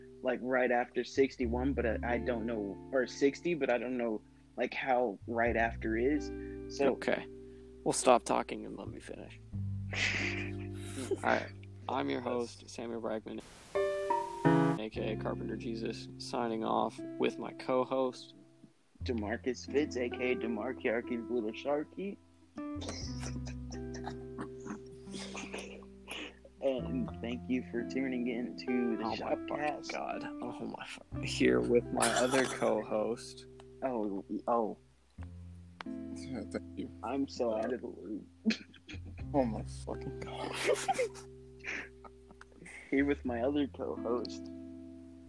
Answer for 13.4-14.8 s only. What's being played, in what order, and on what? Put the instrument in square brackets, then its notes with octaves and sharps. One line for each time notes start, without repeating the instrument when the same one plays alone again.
[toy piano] G4 [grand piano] D5
[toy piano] F4 A#5
[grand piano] C#3 E3 [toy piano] E4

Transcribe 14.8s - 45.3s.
aka Carpenter Jesus, signing off with my co-host. Demarcus Fitz, aka Demarcus Little Sharky. and thank you for tuning in to the Oh my fucking Shopcast. god! Oh my! fu- Here with my other co-host. Oh, oh, Yeah, thank you. I'm so out of the loop. Oh my fucking god. Here with my other co-host.